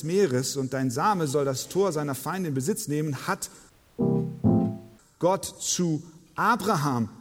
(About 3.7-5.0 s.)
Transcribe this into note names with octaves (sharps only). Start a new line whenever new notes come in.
C3 E3 G3 A#3
A2 F3 G#3 C4 F4